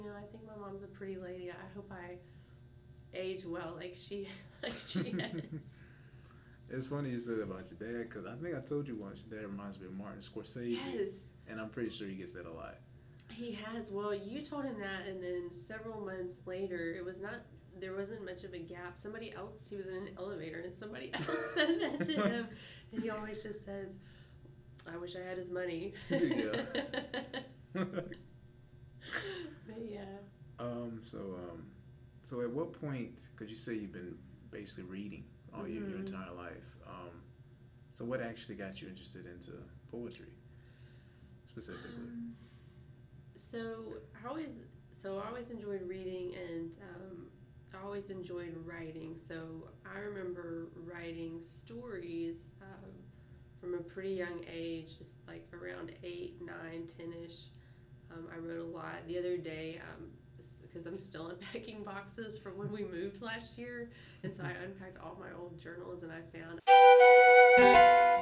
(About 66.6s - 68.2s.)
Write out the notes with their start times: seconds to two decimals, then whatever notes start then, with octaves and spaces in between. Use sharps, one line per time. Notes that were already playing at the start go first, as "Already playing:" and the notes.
66.68 B4 G5
67.00 F#5
67.58 B3 G4
67.74 F4 B4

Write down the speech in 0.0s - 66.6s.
know I think my mom's a pretty lady. I hope I age well like she like she has. It's funny you said about your dad because I think I told you once your dad reminds me of Martin Scorsese. yes. And I'm pretty sure he gets that a lot. He has. Well, you told him that, and then several months later, it was not. There wasn't much of a gap. Somebody else. He was in an elevator, and somebody else said that to him, and he always just says, "I wish I had his money." Yeah. but yeah. Um. So um. So at what point? Because you say you've been basically reading all your, your Mhm. entire life. Um. So what actually got you interested into poetry, specifically? Um, so I always, so I always enjoyed reading, and um, I always enjoyed writing. So I remember writing stories um, from a pretty young age, just like around eight, nine, ten ish. Um, I wrote a lot. The other day, because I'm still unpacking boxes from when we moved last year, and so I unpacked all my old journals, and I found